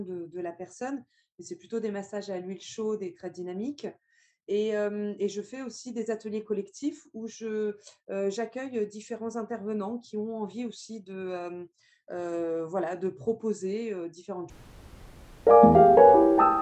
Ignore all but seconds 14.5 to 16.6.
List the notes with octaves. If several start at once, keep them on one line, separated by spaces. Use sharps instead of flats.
A#4 D5 F5 G#5 D6
E2
G4 G#4 F5
A#4 B4 C#5 G#5
E4 G4
G5 A5 D#6 E6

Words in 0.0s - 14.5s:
de, la personne. C'est plutôt des massages à l'huile chaude et très dynamiques. Et, je fais aussi des ateliers collectifs où j'accueille différents intervenants qui ont envie aussi de, voilà, de proposer différentes